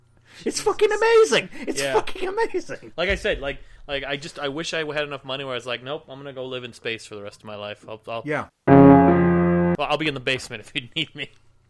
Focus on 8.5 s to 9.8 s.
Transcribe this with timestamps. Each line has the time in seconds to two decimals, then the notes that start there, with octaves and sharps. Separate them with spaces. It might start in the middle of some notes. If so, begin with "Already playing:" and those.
8.68 F2 C#3
9.08 F3